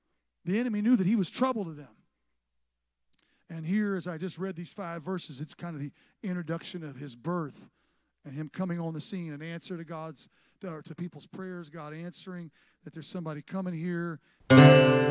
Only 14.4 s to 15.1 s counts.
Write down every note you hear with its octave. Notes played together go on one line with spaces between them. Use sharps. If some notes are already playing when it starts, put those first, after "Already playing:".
C3
D3